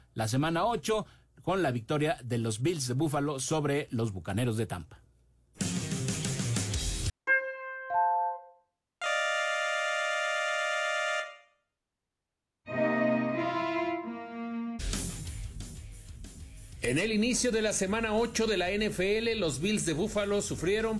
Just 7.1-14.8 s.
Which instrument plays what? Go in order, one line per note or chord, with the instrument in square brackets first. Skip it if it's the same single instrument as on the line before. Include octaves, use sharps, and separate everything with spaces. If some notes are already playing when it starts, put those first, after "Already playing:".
[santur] C5
[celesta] F5 A5
[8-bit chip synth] D5 D#5 F5
[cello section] C3 A#3 D#4 D#5
E4 F4
A#3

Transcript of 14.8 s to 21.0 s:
En el inicio de la semana 8 de la NFL, los Bills de Buffalo sufrieron,